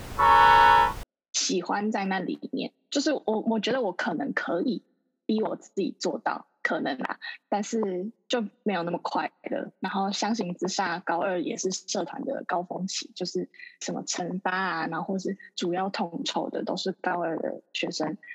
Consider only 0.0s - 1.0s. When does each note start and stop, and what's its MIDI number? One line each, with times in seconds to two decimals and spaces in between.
0.20 0.85 61
0.20 0.85 66
0.20 0.85 69
0.20 0.85 71
0.20 0.85 82
0.20 0.85 85